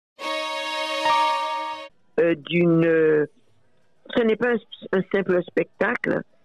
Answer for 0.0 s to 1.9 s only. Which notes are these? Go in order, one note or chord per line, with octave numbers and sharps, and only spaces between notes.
D#4 C#5 D#5
A#5 D6